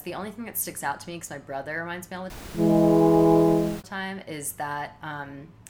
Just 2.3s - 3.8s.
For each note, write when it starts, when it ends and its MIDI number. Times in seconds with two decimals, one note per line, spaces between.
2.55 3.79 52
2.55 3.79 56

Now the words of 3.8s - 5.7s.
time, is that um,